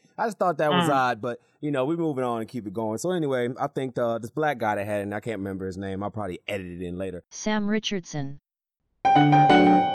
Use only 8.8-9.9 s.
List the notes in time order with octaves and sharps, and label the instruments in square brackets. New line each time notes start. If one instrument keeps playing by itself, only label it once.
[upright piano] G5
[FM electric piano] D3 [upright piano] F#5
[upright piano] G5
[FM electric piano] F#3 A3 D4 [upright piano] F#5
[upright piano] G5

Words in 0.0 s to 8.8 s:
I just thought that was Mm. odd, but you know, we're moving on and keep it going. So anyway, I think uh, this black guy that had it, and I can't remember his name. I'll probably edit it in later. Sam Richardson.